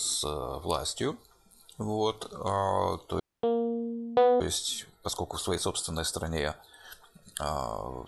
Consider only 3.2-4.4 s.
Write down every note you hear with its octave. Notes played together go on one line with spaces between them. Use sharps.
A#3
B3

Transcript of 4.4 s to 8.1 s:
есть, поскольку в своей собственной стране, а,